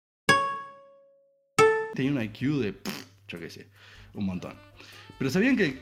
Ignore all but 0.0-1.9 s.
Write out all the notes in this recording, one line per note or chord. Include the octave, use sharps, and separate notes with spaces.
C#5
A4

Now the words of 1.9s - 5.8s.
tenía un IQ de, yo qué sé, un montón. Pero ¿sabían que